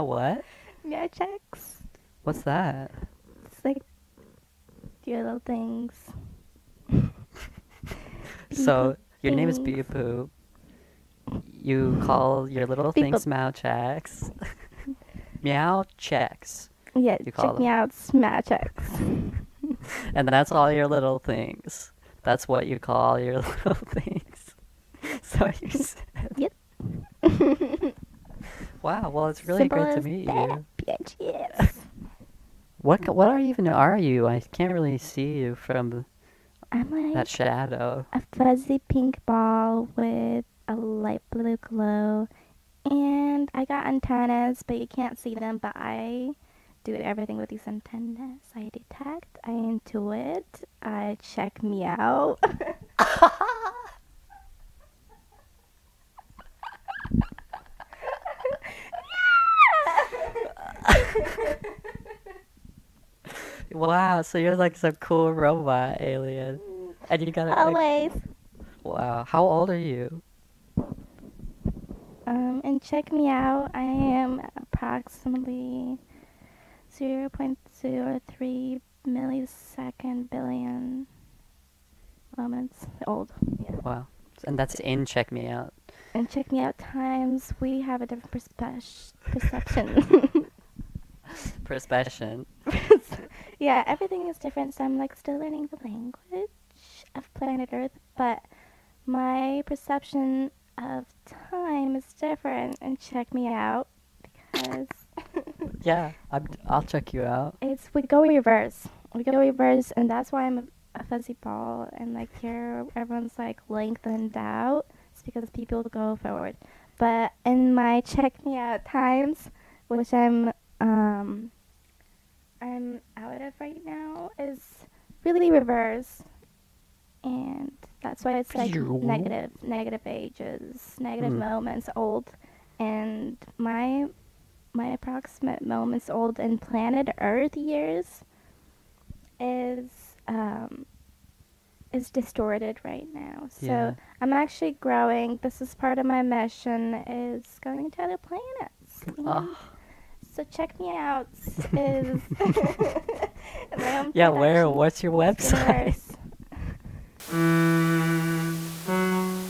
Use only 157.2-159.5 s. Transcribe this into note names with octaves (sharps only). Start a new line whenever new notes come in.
E3
F#3